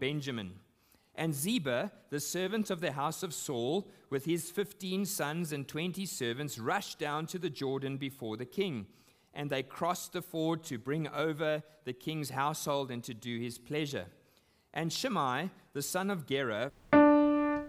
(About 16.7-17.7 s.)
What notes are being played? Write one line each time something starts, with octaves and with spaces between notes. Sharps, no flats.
D4